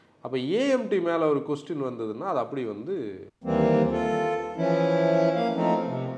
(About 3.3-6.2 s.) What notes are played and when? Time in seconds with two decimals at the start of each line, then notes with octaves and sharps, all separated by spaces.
3.44 D#2 E3 G3 A#3 C4
3.91 F4 A4
4.57 E3 F3 C#4 E4
5.36 A#3 F5
5.55 F3 A3 C4 D#4
5.86 C3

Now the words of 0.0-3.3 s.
அப்போ ஏஎம்டி மேலே ஒரு கொஸ்டின் வந்ததுன்னா அது அப்படி வந்து